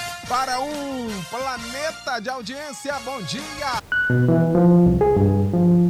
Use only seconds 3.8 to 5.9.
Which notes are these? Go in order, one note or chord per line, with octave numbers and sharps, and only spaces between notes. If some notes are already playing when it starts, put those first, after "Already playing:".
F#6
B2
E3
F3
C2
G#4
G2
F3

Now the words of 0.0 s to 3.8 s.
Para um planeta de audiência, bom dia